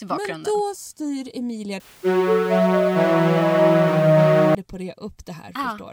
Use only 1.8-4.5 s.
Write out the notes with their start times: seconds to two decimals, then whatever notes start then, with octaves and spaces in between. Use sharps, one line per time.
2.04 F#3 F#4
2.27 A4
2.50 F#3 E5
2.73 D#5
2.95 E3 E5
3.25 E3
3.35 E5
3.40 D#5
3.55 E3
3.86 D#3
4.16 F#3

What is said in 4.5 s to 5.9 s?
det på det upp det här Ja. förstår